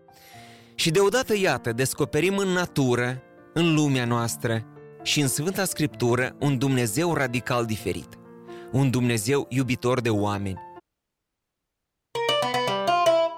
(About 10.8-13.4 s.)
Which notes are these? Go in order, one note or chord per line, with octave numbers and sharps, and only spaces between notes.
A#4
D5
B3
B3
G3
F4
E4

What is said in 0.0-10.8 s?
Și deodată, iată, descoperim în natură în lumea noastră și în Sfânta Scriptură un Dumnezeu radical diferit. Un Dumnezeu iubitor de oameni,